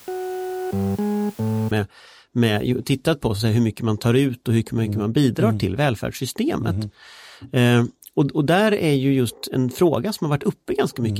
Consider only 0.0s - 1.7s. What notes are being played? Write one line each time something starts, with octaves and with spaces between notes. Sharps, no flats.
F#4
G2
G#3
A2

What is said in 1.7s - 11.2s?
med med, tittat på så hur mycket man tar ut och hur mycket man mm. bidrar mm. till välfärdssystemet. Mm. Eh, och, och, där är ju just en fråga som har varit uppe ganska mycket